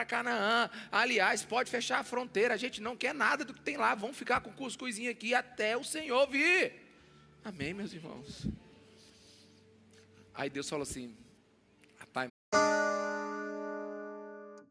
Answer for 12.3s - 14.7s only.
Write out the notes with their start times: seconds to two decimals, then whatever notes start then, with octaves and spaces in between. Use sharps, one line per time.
12.53 G#3 D4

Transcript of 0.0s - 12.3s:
Canaã. Aliás, pode fechar a fronteira. A gente não quer nada do que tem lá. Vamos ficar com cuscuzinho aqui até o Senhor vir. Amém, meus irmãos. Aí Deus falou assim: Rapaz,